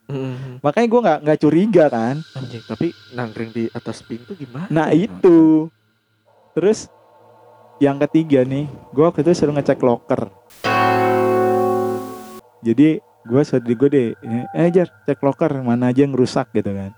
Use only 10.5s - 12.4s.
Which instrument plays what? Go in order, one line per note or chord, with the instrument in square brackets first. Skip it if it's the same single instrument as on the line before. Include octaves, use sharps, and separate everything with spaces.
[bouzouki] A2 F#3 C4 F#4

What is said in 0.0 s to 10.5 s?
Hmm. Makanya gua nggak nggak curiga kan. Anjing, tapi nangkring di atas pintu gimana? Nah itu, terus yang ketiga nih, gua waktu itu suruh ngecek locker.